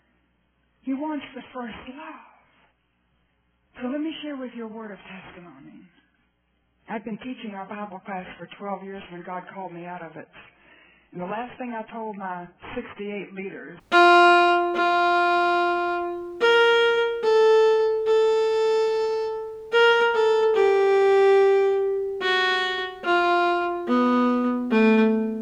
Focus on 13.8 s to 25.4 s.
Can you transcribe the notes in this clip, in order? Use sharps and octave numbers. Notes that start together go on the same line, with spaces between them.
F4
F4
A#4
A4
A4
A#4
A4
G4
F#4
F4
B3
A3